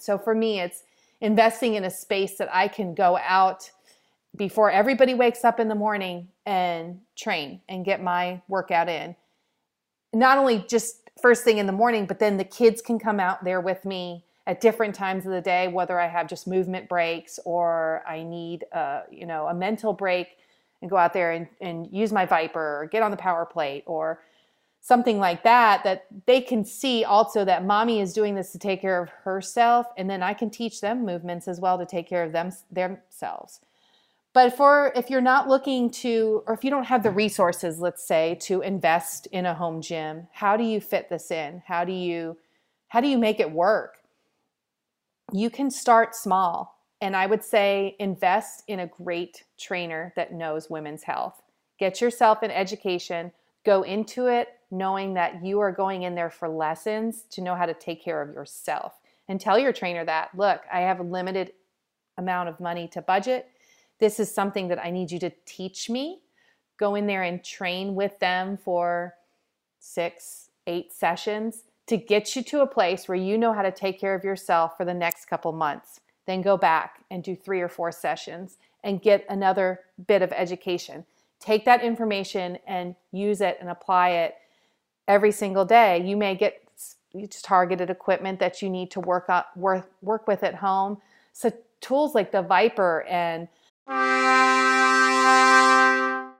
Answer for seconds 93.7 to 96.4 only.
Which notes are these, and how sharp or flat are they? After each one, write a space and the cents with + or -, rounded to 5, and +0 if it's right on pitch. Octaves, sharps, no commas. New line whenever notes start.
C4 -10 G4 +0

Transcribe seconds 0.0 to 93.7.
So for me, it's investing in a space that I can go out before everybody wakes up in the morning and train and get my workout in. Not only just first thing in the morning, but then the kids can come out there with me at different times of the day, whether I have just movement breaks or I need a, you know, a mental break and go out there and, and use my ViPR or get on the power plate or something like that that they can see also that mommy is doing this to take care of herself and then i can teach them movements as well to take care of them themselves but for if you're not looking to or if you don't have the resources let's say to invest in a home gym how do you fit this in how do you how do you make it work you can start small and i would say invest in a great trainer that knows women's health get yourself an education go into it knowing that you are going in there for lessons to know how to take care of yourself. And tell your trainer that, look, I have a limited amount of money to budget. This is something that I need you to teach me. Go in there and train with them for six, eight sessions to get you to a place where you know how to take care of yourself for the next couple months. Then go back and do three or four sessions and get another bit of education. Take that information and use it and apply it every single day. You may get targeted equipment that you need to work up work, work with at home. So tools like the ViPR and